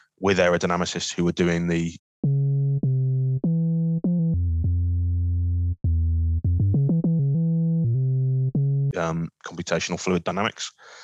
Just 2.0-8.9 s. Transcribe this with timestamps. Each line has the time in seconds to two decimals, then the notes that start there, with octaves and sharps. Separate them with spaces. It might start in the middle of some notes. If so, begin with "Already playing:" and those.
2.24 C#3
2.83 C3
3.44 E3
4.04 F3
4.19 E3
4.34 F2
4.49 E2
4.64 F2
5.84 E2
6.44 F2
6.60 G2
6.74 C#3
6.89 E3
7.04 E3
7.19 C#3
7.35 E3
7.84 A#2
7.95 C3
8.55 C#3